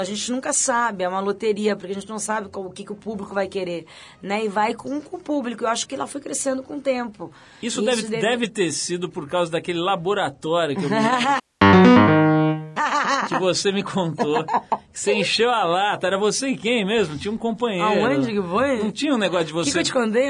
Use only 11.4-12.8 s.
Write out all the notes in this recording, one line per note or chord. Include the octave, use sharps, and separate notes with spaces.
G2
F#3
B3
G#2
D#3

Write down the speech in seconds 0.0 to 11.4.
A gente nunca sabe, é uma loteria, porque a gente não sabe qual- o que, que o público vai querer, né? E vai com, com o público. Eu acho que ela foi crescendo com o tempo. Isso, deve, deve ter sido por causa daquele laboratório que, eu